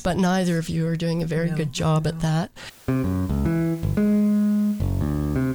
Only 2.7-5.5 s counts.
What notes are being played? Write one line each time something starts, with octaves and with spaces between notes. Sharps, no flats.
C3
F#2
C#2
E3
G1
G#3
F#1
D2
C3